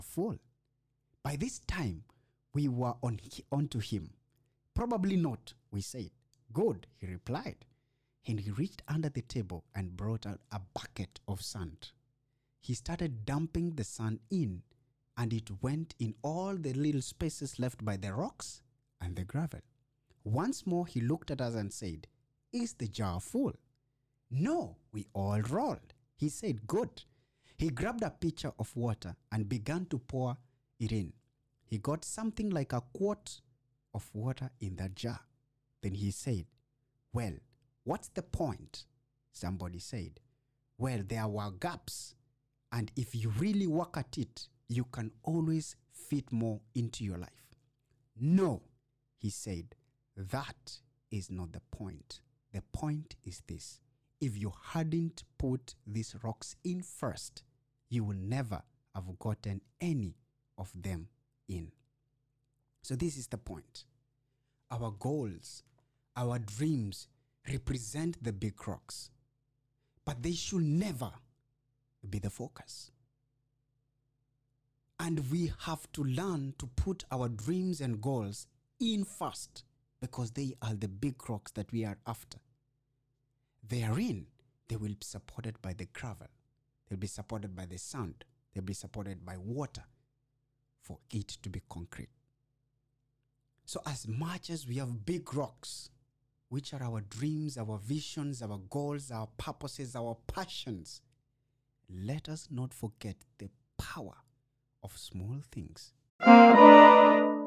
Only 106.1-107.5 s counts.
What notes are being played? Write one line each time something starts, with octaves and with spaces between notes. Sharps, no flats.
A#3 C4 F5
A3 D4 B4 D#5 A#5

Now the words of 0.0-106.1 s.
full? By this time, we were on onto him. Probably not, we said. Good, he replied. And he reached under the table and brought out a bucket of sand. He started dumping the sand in, and it went in all the little spaces left by the rocks and the gravel. Once more, he looked at us and said, Is the jar full? No, we all rolled. He said, Good. He grabbed a pitcher of water and began to pour it in. He got something like a quart of water in that jar. Then he said, Well, what's the point? Somebody said, Well, there were gaps, and if you really work at it, you can always fit more into your life. No, he said, that is not the point. The point is this if you hadn't put these rocks in first, you will never have gotten any of them in. So, this is the point. Our goals, our dreams represent the big rocks, but they should never be the focus. And we have to learn to put our dreams and goals in first because they are the big rocks that we are after. Therein, they will be supported by the gravel, they'll be supported by the sand, they'll be supported by water for it to be concrete. So, as much as we have big rocks, which are our dreams, our visions, our goals, our purposes, our passions, let us not forget the power of small things